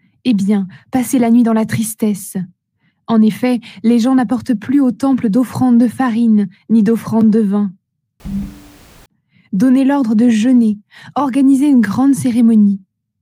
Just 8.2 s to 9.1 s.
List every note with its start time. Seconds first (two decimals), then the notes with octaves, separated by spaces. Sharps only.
8.25 F#3
8.31 G3
8.36 D#3
8.42 D4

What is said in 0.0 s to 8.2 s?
Eh bien, passez la nuit dans la tristesse. En effet, les gens n'apportent plus au temple d'offrandes de farine ni d'offrandes de vin.